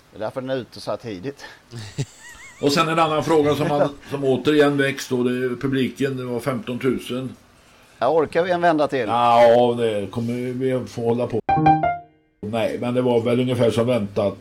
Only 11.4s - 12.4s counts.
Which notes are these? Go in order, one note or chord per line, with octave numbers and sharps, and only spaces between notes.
G5
D#3
G5
F5